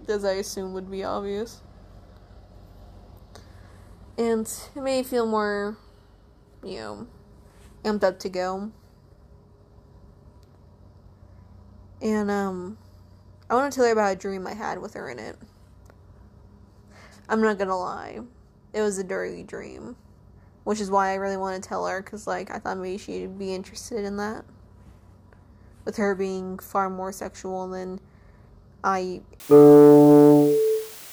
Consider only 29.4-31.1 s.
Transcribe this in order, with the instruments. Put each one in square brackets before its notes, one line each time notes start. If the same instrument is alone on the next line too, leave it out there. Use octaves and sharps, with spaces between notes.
[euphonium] D3 [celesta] A4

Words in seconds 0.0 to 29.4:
as I assume would be obvious. And it may feel more you know, amped up to go. And um I want to tell her about a dream I had with her in it. I'm not gonna lie. It was a dirty dream. Which is why I really want to tell her, because, like, I thought maybe she'd be interested in that. With her being far more sexual than I